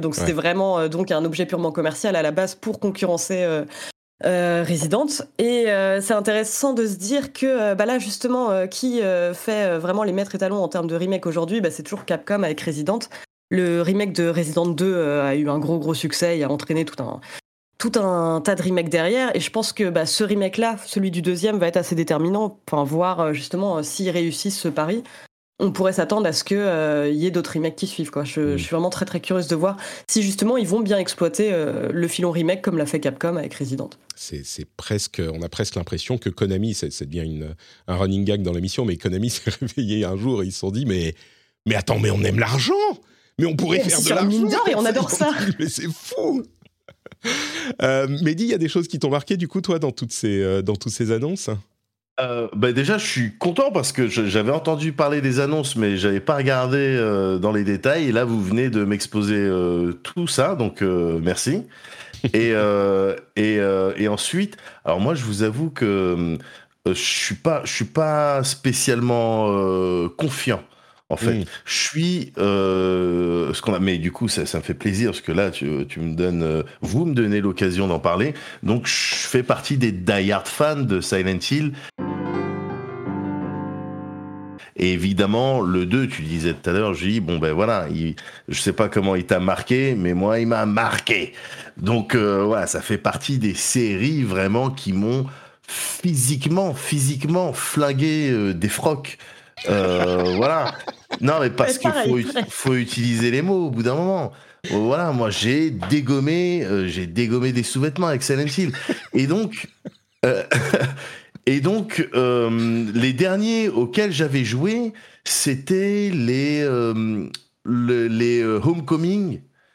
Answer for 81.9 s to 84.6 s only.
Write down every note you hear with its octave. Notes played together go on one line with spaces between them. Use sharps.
G2 D3 F3 C4
D4
B4
F4
G2 D3 F3 G4
B2 G4
F4
G2 D3 F3 D4
D4
G2 D3 F3 C4